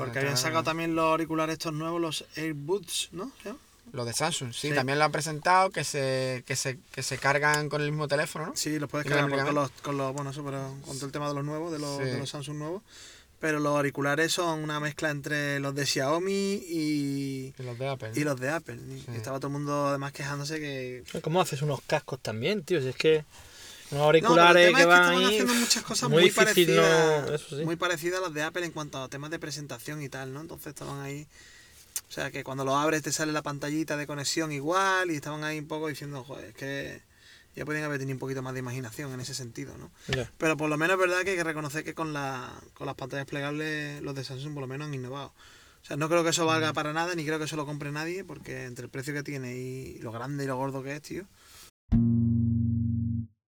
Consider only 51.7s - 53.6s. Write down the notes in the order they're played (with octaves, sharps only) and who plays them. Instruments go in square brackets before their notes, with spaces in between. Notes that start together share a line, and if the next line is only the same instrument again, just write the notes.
[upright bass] F#2 A#2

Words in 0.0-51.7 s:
Porque habían sacado también los auriculares estos nuevos, los AirBuds, ¿no? Lo de Samsung, sí, Sí. también lo han presentado, que se, que se, que se cargan con el mismo teléfono, ¿no? Sí, los puedes cargar con los, con los... Bueno, eso, pero con todo el tema de los nuevos, de los, Sí. de los Samsung nuevos. Pero los auriculares son una mezcla entre los de Xiaomi y... Y los de Apple. Y los de Apple. y Sí. Estaba todo el mundo además quejándose que... ¿Cómo haces unos cascos también, tío? Si es que unos No, auriculares tema que es que van ahí. haciendo muchas cosas muy muy, difícil parecidas, no- eso sí. muy parecidas a las de Apple en cuanto a temas de presentación y tal, ¿no? Entonces estaban ahí... O sea, que cuando lo abres te sale la pantallita de conexión igual y estaban ahí un poco diciendo, joder, es que ya podrían haber tenido un poquito más de imaginación en ese sentido, ¿no? Pero por lo menos es verdad que hay que reconocer que con, la, con las pantallas plegables los de Samsung por lo menos han innovado. O sea, no creo que eso valga para nada, ni creo que eso lo compre nadie, porque entre el precio que tiene y lo grande y lo gordo que es, tío.